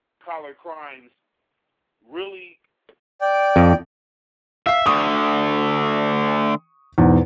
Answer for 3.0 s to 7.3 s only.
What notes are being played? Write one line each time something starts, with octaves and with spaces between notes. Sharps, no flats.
D5 G5
F2
E5 F5 C7
D2 D3 C#6 D#6
E2 G#2 B2